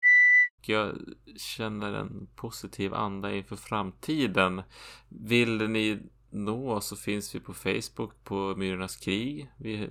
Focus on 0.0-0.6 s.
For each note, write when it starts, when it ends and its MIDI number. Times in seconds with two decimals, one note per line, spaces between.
0.04 0.43 95